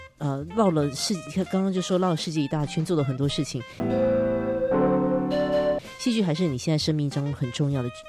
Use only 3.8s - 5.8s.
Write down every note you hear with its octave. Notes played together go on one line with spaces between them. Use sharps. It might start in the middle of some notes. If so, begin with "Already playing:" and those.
Already playing: A2 E3 G3 B3 E4
C5
D3 F#3 C4 F#4 A4
D5
D5